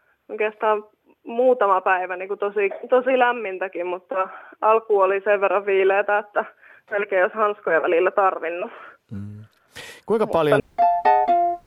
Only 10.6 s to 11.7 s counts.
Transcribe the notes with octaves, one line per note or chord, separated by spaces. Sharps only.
F5 A5
G#4 D#5 F#5 A5
F4 F5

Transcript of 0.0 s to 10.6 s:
oikeastaan muutama päivä niin kuin tosi, tosi lämmintäkin, mutta alku oli sen verran viileätä, että melkein jos hanskoja välillä tarvinnut. Mm. Kuinka mutta paljon?